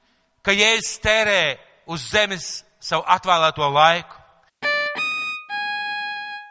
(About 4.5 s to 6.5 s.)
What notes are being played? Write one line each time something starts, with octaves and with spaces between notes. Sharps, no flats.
D5
D#6
G#5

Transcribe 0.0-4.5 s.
ka Jēzus tērē uz zemes savu atvēlēto laiku,